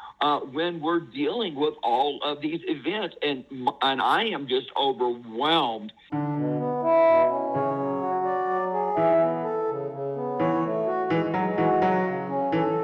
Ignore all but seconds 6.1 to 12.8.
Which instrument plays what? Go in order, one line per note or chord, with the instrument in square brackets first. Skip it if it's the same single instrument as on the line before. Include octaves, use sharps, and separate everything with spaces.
[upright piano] D3 [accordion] D4
[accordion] B2
B3
E4
B2
C#4
[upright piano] C#3 [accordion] C#5
[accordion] F#3
F#4
D5
F#3
G#4
[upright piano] E3 [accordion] E5
[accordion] B3
A4
C#3
C#3
B3
[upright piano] E3 [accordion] C#5
[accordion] A3
F#4
[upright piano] E3 [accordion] G#3
[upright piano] F#3 [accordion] G#3
[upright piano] E3 [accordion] F#4
[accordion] C#3 [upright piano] F#3
[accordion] C#3
C#4
[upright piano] E3 [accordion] A4